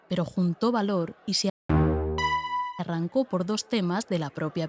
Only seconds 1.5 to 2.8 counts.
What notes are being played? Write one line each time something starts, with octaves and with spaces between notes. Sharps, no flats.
D#2
B5